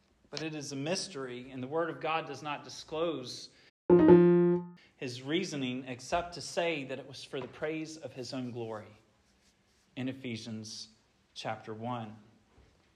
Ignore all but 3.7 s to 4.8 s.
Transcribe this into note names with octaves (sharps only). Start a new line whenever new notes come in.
F3
D#4
F3